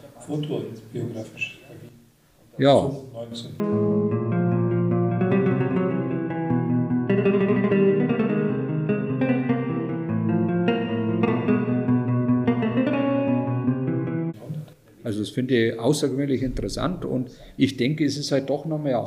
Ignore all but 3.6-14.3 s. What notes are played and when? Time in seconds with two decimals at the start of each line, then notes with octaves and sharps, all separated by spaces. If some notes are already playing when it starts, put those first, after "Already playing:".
Already playing: E3 G#3
3.72 A2
3.91 A2
4.11 A#2
4.32 F3
4.52 A#2
4.71 F3
4.91 A#2
5.11 F3
5.21 F#3
5.31 C3 G3
5.46 F#3
5.51 C3
5.60 F#3
5.70 C3
5.76 F#3
5.91 E3
6.11 E3
6.30 E3
6.50 B2
6.70 B2
6.90 B2
7.10 B2 G3
7.18 G#3
7.25 G3
7.29 B2 G#3
7.41 G3
7.48 B2 G#3
7.56 G3
7.64 G#3
7.71 D#3 G3
7.90 D#3
8.00 B3
8.09 C3 A#3
8.19 A3
8.29 D#3 G#3
8.49 C3
8.69 D#3
8.89 C3 G#3
9.09 C3
9.21 C4
9.28 C3 B3
9.49 C3 A#3
9.70 E3
9.89 E3
10.09 A2
10.29 F3
10.49 F3
10.68 A2 A#3
10.89 A2
11.09 F3
11.23 A#3
11.28 B2 A3
11.48 B2 G#3
11.68 B2
11.88 B2
12.08 B2
12.28 B2
12.47 B2 A#3
12.62 A3
12.67 B2
12.77 C4
12.87 B2 D4
12.93 C#4
13.07 B2
13.27 B2
13.47 B2
13.67 C3
13.87 E3
14.07 E3